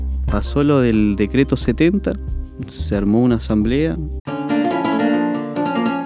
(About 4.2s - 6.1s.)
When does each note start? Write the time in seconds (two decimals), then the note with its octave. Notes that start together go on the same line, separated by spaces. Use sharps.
4.27 D3 C#4
4.49 A3 A#3 D4
4.64 F4
4.71 F3 C#4 E4
4.85 C#4 E4
4.92 A3
4.99 A#3 D4
5.13 F3
5.34 D3
5.56 F3 D4
5.66 C#4
5.75 F3 A#3
5.86 C#4